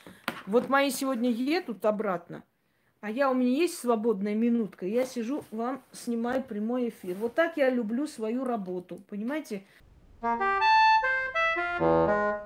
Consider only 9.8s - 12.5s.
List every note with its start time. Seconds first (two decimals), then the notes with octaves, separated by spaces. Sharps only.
10.23 A#3
10.40 G4
10.61 A5
11.03 C5
11.35 E5
11.57 F4
11.79 E2
12.07 G#3